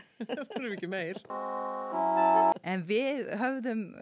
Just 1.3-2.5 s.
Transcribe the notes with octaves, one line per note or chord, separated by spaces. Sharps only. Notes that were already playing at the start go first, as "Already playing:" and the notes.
Already playing: G#3 C4 F#4
F#3 C#4 E4
A5
A4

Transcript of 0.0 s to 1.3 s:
það þurfum ekki meir.